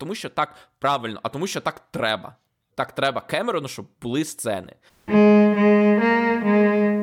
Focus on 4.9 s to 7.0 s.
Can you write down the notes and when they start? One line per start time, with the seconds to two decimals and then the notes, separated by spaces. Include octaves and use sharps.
5.09 G#3
5.55 G#3
6.00 A#3
6.44 G#3